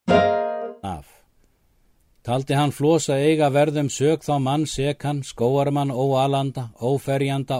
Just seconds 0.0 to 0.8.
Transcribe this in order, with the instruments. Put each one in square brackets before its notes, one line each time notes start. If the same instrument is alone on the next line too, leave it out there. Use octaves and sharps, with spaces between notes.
[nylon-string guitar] A#3 G#4 A#4 C5 D#5 F5